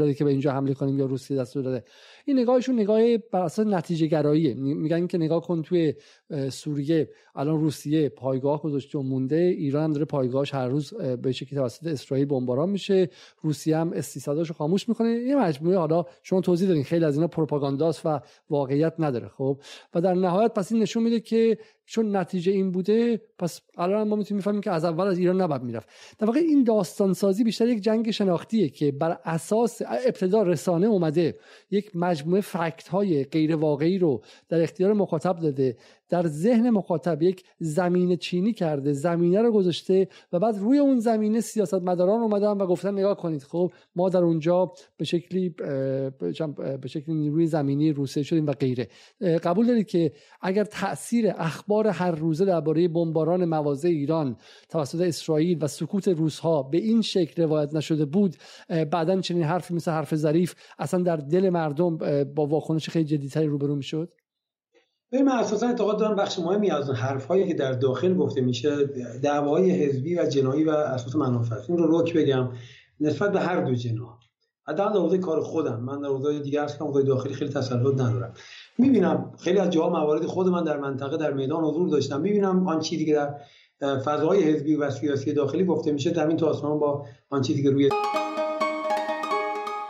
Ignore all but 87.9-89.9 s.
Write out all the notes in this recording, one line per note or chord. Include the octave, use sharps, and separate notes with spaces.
G#4 D#6
C#6
D#4 D#6
D#4
D#4 C#6
D#4
G#5
A#5
D#4
D#6
G#4 C#6
G#4
D#6